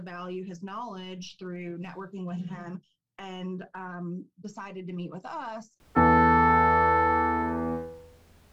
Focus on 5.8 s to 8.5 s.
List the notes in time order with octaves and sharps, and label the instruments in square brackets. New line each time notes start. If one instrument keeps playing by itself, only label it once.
[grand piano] E2 [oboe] A4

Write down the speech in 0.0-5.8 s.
value his knowledge through networking with him and um, decided to meet with us